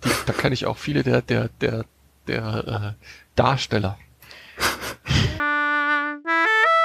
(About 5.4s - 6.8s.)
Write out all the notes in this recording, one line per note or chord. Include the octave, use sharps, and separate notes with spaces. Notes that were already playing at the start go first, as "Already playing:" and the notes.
Already playing: D4
E4
A4
E5